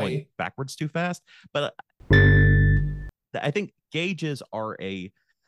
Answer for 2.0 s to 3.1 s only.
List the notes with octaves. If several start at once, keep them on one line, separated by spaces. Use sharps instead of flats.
G1 A6